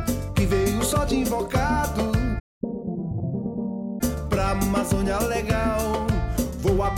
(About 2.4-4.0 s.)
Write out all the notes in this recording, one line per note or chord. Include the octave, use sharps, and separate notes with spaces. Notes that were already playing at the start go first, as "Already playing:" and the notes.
G3 A#3
G3 A#3
F3 A3
E3 G3
G2 A#2
F3
C3 E3
G3 A#3
G3 A#3
G3 A#3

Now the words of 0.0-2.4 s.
que veio só de invocado